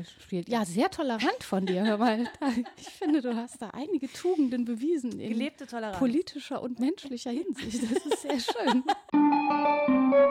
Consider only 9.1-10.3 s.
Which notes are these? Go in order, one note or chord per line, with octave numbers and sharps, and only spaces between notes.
D4
G#5
D4
D5
C4
C#5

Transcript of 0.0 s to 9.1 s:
spielt. Ja, sehr tolerant von dir, hör mal. Ich finde, du hast da einige Tugenden bewiesen. In Gelebte Toleranz. Politischer und menschlicher Hinsicht. Das ist sehr schön.